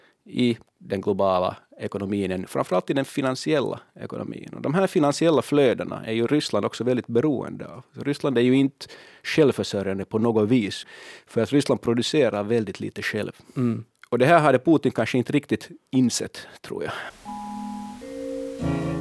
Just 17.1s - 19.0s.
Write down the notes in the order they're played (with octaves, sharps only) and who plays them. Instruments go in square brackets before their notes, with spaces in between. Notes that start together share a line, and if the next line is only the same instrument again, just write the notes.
[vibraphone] G#3 B3
C#4 A#4 C5
[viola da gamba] E2 C#3